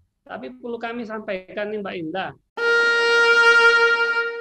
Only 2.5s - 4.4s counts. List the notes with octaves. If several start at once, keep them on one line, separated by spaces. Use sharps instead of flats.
A#4